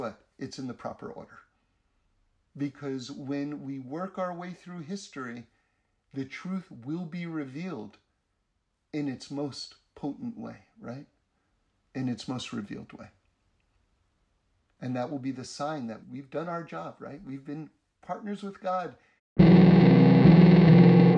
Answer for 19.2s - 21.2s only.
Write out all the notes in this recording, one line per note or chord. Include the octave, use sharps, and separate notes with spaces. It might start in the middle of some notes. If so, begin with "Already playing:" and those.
C2 E3 F#3
C3
C2 E3 F#3
C3 D#3 F3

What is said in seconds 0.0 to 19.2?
what? It's in the proper order because when we work our way through history, the truth will be revealed in its most potent way, right? In its most revealed way. And that will be the sign that we've done our job, right? We've been partners with God